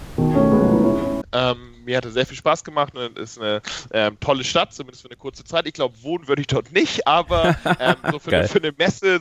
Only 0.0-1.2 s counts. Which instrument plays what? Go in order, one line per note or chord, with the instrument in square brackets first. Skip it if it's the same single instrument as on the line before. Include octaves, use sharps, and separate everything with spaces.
[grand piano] B2 D#3
A3 C#4
G#3 B3
F#3 A3
B3 D#4
C#4 E4
C#4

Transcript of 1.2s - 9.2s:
Ähm, mir hatte sehr viel Spaß gemacht und es ist eine ähm, tolle Stadt, zumindest für eine kurze Zeit. Ich glaube, wohnen würde ich dort nicht, aber ähm, so für eine, für, eine, Messe,